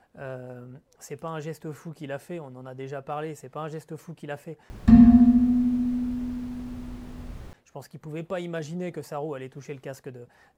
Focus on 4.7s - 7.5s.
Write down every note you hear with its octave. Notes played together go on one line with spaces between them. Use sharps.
A#3 B3